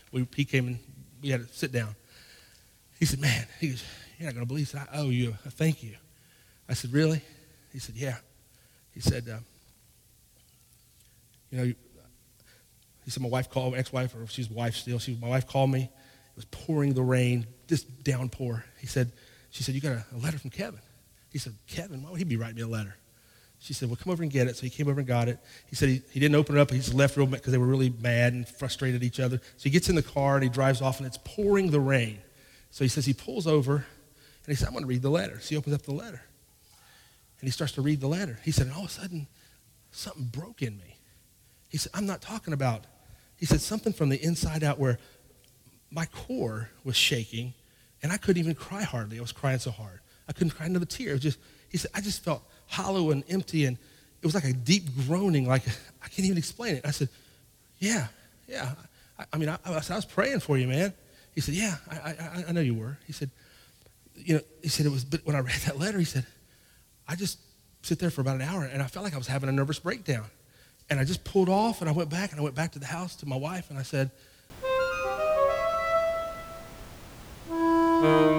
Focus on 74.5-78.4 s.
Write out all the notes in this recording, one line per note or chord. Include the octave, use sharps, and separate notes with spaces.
C5
F6
D#6
G4
D#5
C#5
E5
E5
E5
E5
E4
D#3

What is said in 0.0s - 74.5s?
We, he came and we had to sit down. He said, Man, he goes, You're not going to believe. Said, I owe you a thank you. I said, Really? He said, Yeah. He said, uh, you know, he said, my wife called, ex-wife, or she's wife still. She, my wife called me. It was pouring the rain, this downpour. He said, she said, you got a, letter from Kevin. He said, Kevin, why would he be writing me a letter? She said, well, come over and get it. So he came over and got it. He said he, he didn't open it up. He just left real because they were really mad and frustrated at each other. So he gets in the car and he drives off and it's pouring the rain. So he says he pulls over and he said, I'm going to read the letter. So he opens up the letter and he starts to read the letter. He said, and all of a sudden, something broke in me. He said, I'm not talking about, he said, something from the inside out where my core was shaking and I couldn't even cry hardly. I was crying so hard. I couldn't cry another tear. Just, he said, I just felt hollow and empty, and it was like a deep groaning, like I can't even explain it. I said, Yeah, yeah. I, I mean, I, I, said, I was praying for you, man. He said, Yeah, I, I, I know you were. He said, You know, he said, it was, but when I read that letter, he said, I just sit there for about an hour, and I felt like I was having a nervous breakdown. And I just pulled off, and I went back, and I went back to the house to my wife, and I said,